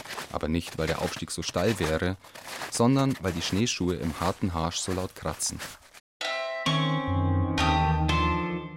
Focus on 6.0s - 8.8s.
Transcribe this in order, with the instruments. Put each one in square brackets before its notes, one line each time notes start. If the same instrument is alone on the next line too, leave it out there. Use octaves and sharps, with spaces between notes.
[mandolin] C4 E5
[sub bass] D#3 [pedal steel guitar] C4 C#4 [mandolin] C#6
[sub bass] F#2 [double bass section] D#3 E3
[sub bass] D#2 [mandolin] A3 G4 D#6
[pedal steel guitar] F3 D4 A4 [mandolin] C6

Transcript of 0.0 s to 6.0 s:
Aber nicht, weil der Aufstieg so steil wäre, sondern weil die Schneeschuhe im harten Harsch so laut kratzen.